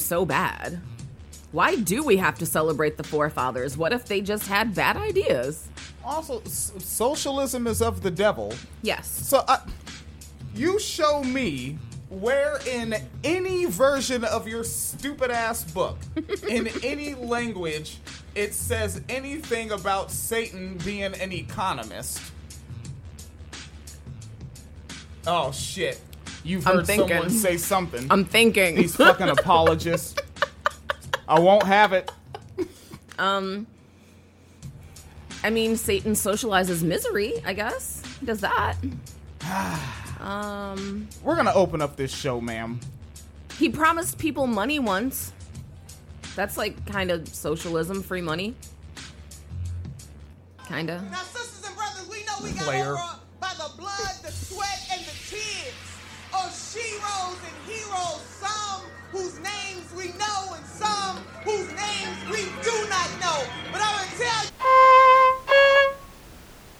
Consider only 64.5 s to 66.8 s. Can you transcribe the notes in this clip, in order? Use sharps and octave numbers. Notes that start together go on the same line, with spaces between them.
C5
C#5